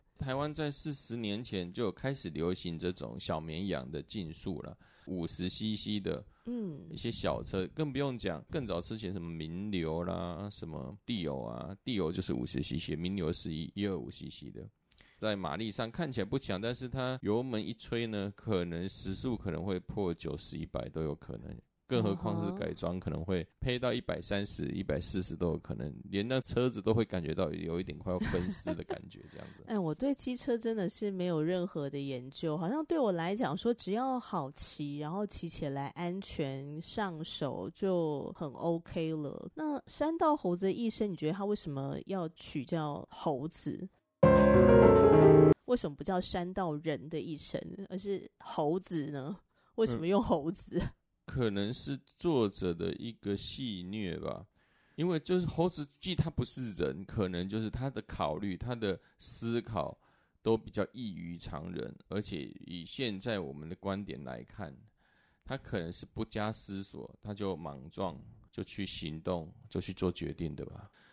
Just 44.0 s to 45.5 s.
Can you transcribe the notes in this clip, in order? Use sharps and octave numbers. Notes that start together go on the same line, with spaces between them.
C#2 C5
C#5
B2
A#4
F#2 A4
G#4
D#3
G4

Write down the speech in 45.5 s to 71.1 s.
为什么不叫山道人的一生，而是猴子呢？为什么用猴子？嗯可能是作者的一个戏谑吧，因为就是猴子，既他不是人，可能就是他的考虑、他的思考都比较异于常人，而且以现在我们的观点来看，他可能是不加思索，他就莽撞，就去行动，就去做决定的吧。